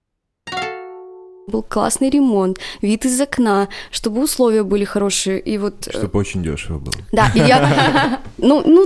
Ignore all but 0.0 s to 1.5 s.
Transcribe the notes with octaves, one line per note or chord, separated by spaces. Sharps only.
F#4 A4 F5 A#5